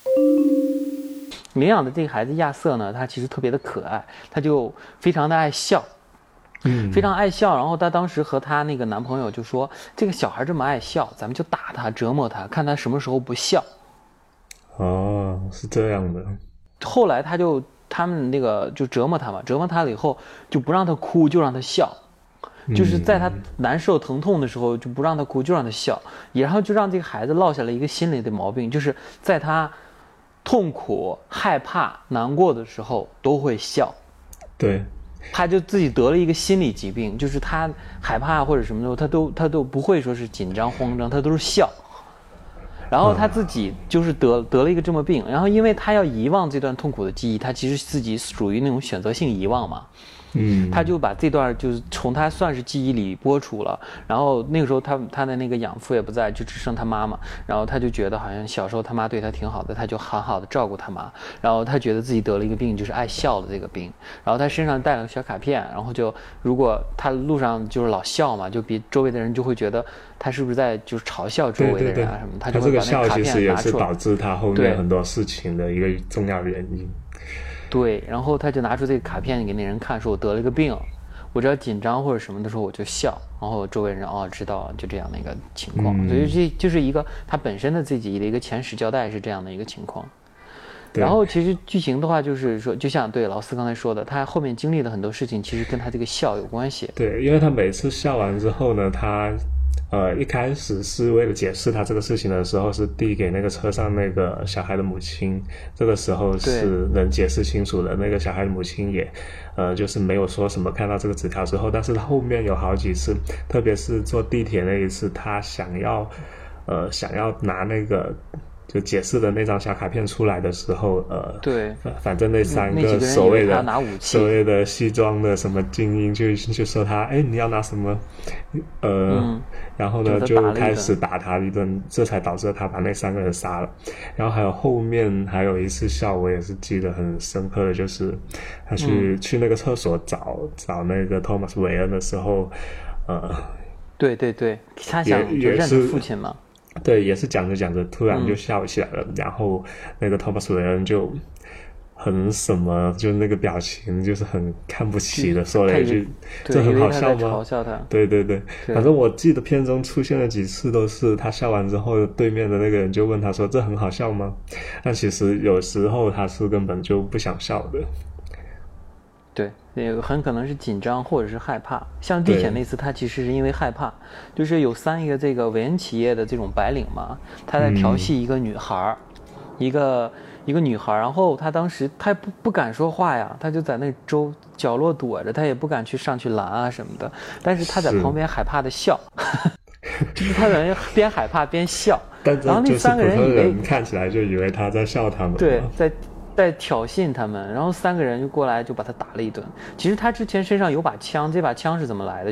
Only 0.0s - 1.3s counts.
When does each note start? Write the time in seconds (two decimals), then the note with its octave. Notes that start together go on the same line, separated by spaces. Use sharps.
0.06 C5
0.17 D4
0.27 E4
0.38 C#4
0.48 C5